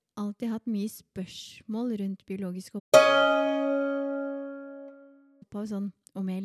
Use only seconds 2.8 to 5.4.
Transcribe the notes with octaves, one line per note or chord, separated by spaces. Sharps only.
C#4 D#5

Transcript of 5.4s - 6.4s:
opphav, sånn om jeg